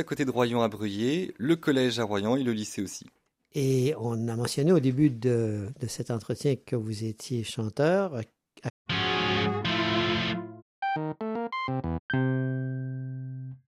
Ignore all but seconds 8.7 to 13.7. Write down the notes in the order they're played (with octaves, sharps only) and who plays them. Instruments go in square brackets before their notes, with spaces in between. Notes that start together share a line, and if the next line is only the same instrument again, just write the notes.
[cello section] G#2 F#4 G#4 [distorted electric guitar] F3 C#4
[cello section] A2 E4 F4 [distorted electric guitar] F3 A3
[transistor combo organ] G5
D#3
A3
A#3
C6
C3
E2
[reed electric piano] C3 G6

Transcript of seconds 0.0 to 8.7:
à côté de Royan à Bruyers, le collège à Royan et le lycée aussi. Et on a mentionné au début de, de cet entretien que vous étiez chanteur. À